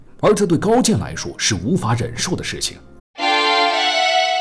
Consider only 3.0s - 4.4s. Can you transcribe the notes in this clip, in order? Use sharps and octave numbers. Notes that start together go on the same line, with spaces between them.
D4 F4 A4 F5 G5
E5 F#5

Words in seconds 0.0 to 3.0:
而这对高健来说是无法忍受的事情。